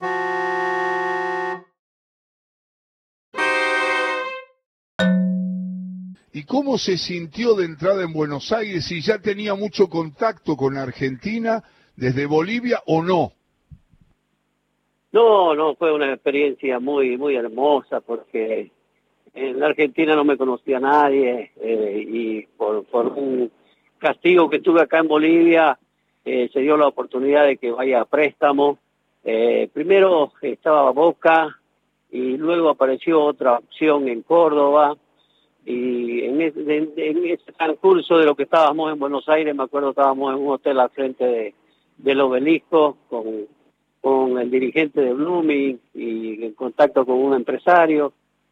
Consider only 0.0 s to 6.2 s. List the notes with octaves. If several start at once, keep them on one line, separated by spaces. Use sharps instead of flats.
F3 F#4
D#4 F#4 G4 C5
F#3 C5